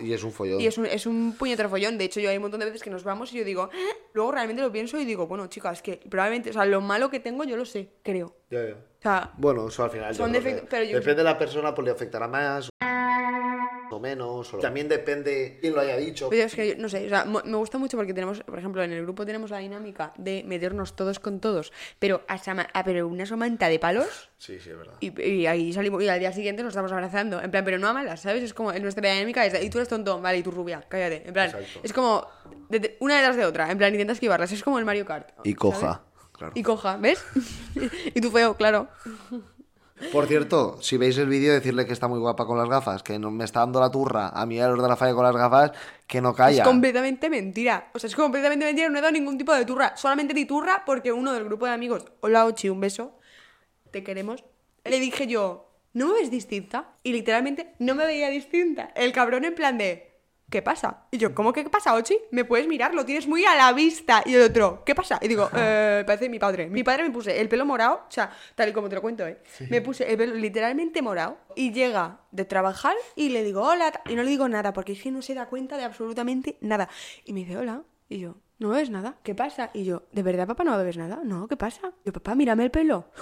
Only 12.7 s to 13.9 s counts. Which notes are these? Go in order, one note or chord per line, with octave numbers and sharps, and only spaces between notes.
B3